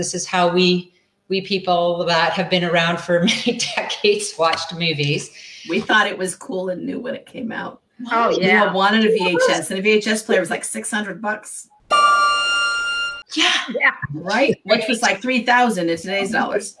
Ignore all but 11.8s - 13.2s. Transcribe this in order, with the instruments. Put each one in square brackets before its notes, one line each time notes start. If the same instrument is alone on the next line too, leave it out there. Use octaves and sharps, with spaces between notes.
[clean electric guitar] D5 [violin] F6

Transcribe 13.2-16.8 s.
Yeah, yeah, right. Which was like three thousand in today's dollars.